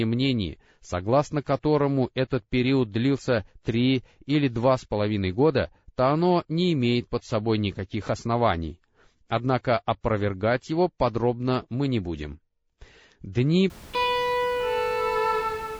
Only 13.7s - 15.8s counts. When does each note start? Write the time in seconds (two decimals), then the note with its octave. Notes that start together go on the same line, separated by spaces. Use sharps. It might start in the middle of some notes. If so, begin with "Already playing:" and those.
13.95 B4
14.64 A4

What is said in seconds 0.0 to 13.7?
мнении, согласно которому этот период длился три или два с половиной года, то оно не имеет под собой никаких оснований. Однако опровергать его подробно мы не будем. Дни,